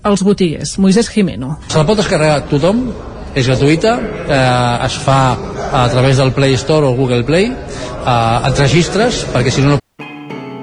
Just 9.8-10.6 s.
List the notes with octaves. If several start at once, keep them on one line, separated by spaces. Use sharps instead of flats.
D3 G#5 C6
F#2 C3 F#3 A3 G#4 A4